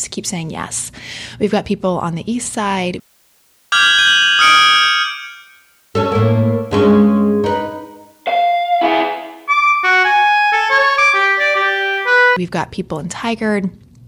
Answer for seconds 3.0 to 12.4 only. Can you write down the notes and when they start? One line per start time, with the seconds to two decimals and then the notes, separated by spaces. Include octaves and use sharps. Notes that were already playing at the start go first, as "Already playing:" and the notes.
3.72 D6 F6 G6 G#6 F#7
3.98 G6 D#7 F#7
4.39 D#6 F6 C#7 D7
4.75 G6
5.95 C#4 D4 A4
6.12 A2 A#3
6.71 G2 G#3 C#4
7.44 D#4 B4
8.27 F5
8.81 E4 G#4
9.48 D6
9.84 F#4
10.05 G#5
10.52 A4
10.70 C#5
10.98 D6
11.14 G4
11.39 D5
11.56 G4
12.06 B4